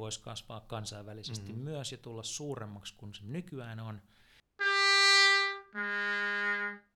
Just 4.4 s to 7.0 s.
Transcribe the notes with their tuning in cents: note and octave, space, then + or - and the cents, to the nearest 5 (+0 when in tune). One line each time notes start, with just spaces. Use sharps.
G4 +15
G#3 -30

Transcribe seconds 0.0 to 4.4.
voisi kasvaa kansainvälisesti mm-hmm. myös ja tulla suuremmaksi kuin se nykyään on.